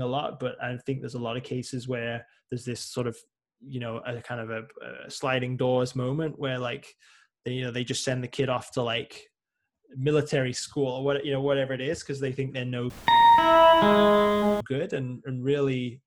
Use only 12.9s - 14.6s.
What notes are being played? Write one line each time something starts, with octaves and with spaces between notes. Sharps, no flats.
A#5
E4
G#3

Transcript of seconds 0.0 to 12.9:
a lot but i think there's a lot of cases where there's this sort of you know a kind of a, a sliding doors moment where like they you know they just send the kid off to like military school or what you know whatever it is because they think they're no